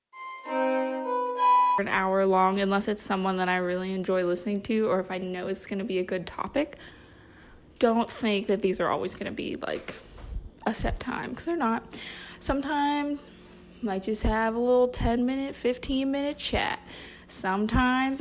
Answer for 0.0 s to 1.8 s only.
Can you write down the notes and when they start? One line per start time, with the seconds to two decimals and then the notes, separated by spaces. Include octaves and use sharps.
0.14 C6
0.45 C4 D#4
1.05 B4
1.37 G#5 B5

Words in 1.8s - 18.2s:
an hour long unless it's someone that I really enjoy listening to or if I know it's going to be a good topic. Don't think that these are always going to be like a set time because they're not. Sometimes might just have a little 10 minute, 15 minute chat. Sometimes,